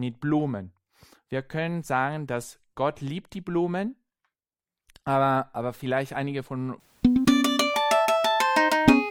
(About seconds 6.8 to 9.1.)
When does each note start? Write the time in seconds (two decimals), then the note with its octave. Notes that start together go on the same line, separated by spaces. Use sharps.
7.04 B3
7.16 C4
7.27 B3 C#4 D5
7.44 D5
7.59 D5
7.76 A5
7.91 E5
8.08 E5
8.24 A5
8.40 C5
8.56 D#4
8.71 D#4
8.88 B3 C#4 G#4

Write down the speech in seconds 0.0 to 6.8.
mit Blumen. Wir können sagen, dass Gott liebt die Blumen, aber, aber vielleicht einige von,